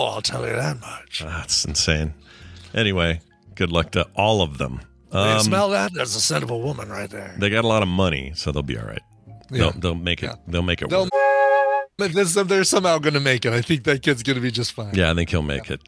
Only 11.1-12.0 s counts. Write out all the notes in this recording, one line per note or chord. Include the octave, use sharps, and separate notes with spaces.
G#4 C#5 G#5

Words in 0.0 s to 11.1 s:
I'll tell you that much. that's insane. Anyway, good luck to all of them. you Um, smell that? That's the scent of a woman right there. they got a lot of money, so they'll be all right. They'll, they'll make it. They'll make it. They'll, work.